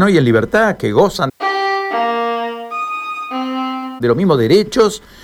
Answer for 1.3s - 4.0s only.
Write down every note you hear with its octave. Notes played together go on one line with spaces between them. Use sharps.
G4
A#3
D#6
C4